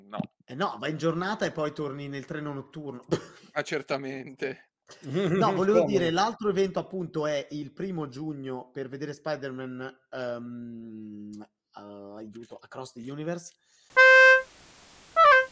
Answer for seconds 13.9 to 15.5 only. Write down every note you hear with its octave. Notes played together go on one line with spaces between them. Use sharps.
C5
E5
D5
C5